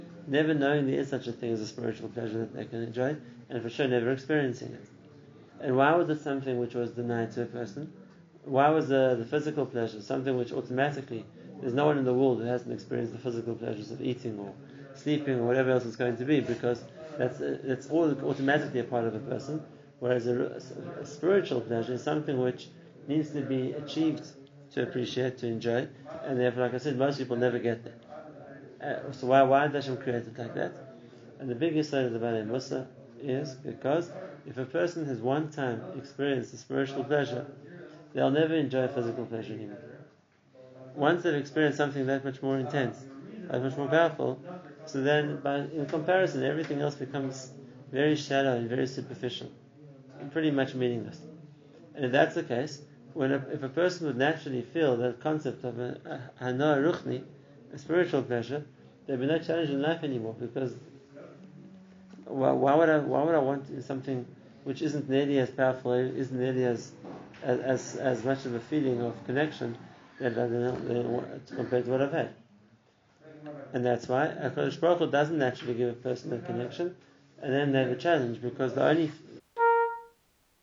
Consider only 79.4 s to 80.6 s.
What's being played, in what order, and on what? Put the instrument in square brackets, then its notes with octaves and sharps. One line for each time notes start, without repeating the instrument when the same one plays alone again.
[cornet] A#4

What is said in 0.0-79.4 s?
never knowing there is such a thing as a spiritual pleasure that they can enjoy, and for sure never experiencing it. And why was it something which was denied to a person? Why was the, the physical pleasure something which automatically there's no one in the world who hasn't experienced the physical pleasures of eating or sleeping or whatever else it's going to be because that's that's all automatically a part of a person. Whereas a, a spiritual pleasure is something which needs to be achieved to appreciate, to enjoy, and therefore, like I said, most people never get there. Uh, so why why did Hashem create it like that? And the biggest side of the Baalei Mussar is because if a person has one time experienced a spiritual pleasure, they'll never enjoy physical pleasure anymore. Once they've experienced something that much more intense, that much more powerful, so then by, in comparison everything else becomes very shallow and very superficial, and pretty much meaningless. And if that's the case, when a, if a person would naturally feel that concept of a hana ruchni, a spiritual pleasure, there'd be no challenge in life anymore because why, why, would I why would I want something which isn't nearly as powerful, isn't nearly as as as much of a feeling of connection that, that, compared to what I've had. And that's why HaKadosh Baruch Hu doesn't naturally give a person a connection, and then they have a challenge because the only